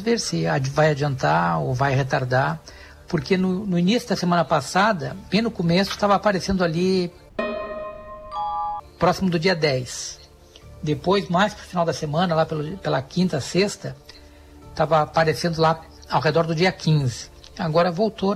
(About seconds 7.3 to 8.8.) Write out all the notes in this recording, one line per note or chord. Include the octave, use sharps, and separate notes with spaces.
D#5 C6
G#5 B5 D6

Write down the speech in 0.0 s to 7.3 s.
ver se vai adiantar ou vai retardar, porque no, no início da semana passada, bem no começo, estava aparecendo ali